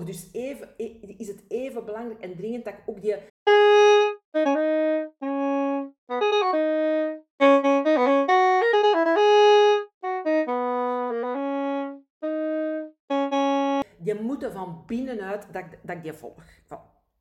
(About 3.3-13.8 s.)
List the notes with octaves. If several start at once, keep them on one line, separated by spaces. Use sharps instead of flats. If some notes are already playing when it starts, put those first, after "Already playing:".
G#4
D#4
C#4
D#4
C#4
B3
G#4
G#4
F#4
D#4
C#4
C#4
D#4
B3
C#4
F#4
A#4
G#4
G#4
E4
E4
G#4
F#4
D#4
B3
A#3
B3
C#4
D#4
C#4
C#4